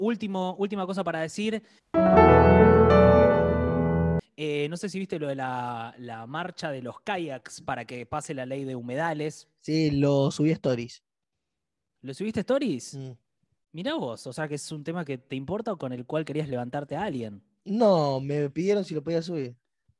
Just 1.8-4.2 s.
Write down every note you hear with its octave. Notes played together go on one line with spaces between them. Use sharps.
F#3 E4
F#4
E2 A4
B2 B4
F#3
A3
A3
F#3 D5
B2
E2 B4
E2
E2
E2
E3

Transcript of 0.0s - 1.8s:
Último, última cosa para decir.